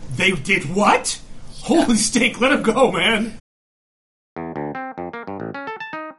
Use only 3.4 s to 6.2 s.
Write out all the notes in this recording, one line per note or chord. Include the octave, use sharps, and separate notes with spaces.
E2
D2
C4
F2
A#3
G2
A1
C#4
A4
A5
D#4